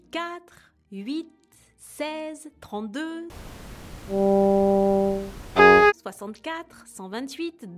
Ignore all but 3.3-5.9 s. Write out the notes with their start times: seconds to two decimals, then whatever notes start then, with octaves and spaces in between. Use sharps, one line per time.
4.09 G3
5.56 F#2 G#4